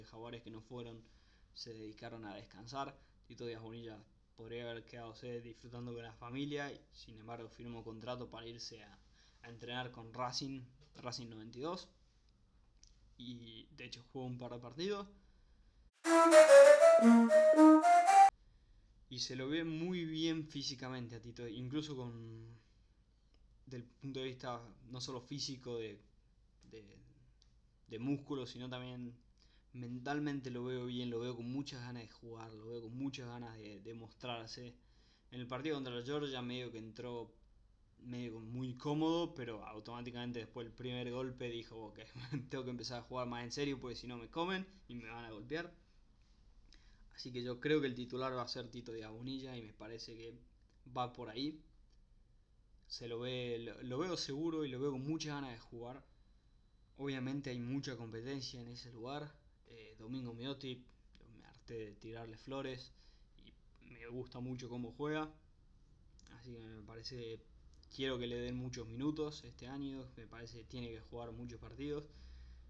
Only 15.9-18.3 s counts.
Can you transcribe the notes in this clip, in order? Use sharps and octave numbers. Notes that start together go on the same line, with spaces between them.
E4
D#5
C#5
D5
E5
A#3
D#5
D#4
F5
G5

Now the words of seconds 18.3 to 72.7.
y se lo ve muy bien físicamente a Tito, incluso con del punto de vista no solo físico de, de, de músculo, sino también mentalmente lo veo bien, lo veo con muchas ganas de jugar, lo veo con muchas ganas de, de mostrarse. En el partido contra los Georgia medio que entró medio muy cómodo, pero automáticamente después del primer golpe dijo, ok, tengo que empezar a jugar más en serio porque si no me comen y me van a golpear. Así que yo creo que el titular va a ser Tito de Bonilla y me parece que va por ahí. Se lo ve, lo, veo seguro y lo veo con muchas ganas de jugar. Obviamente hay mucha competencia en ese lugar. Eh, Domingo Miotti, me harté de tirarle flores y me gusta mucho cómo juega. Así que me parece quiero que le den muchos minutos este año. Me parece que tiene que jugar muchos partidos.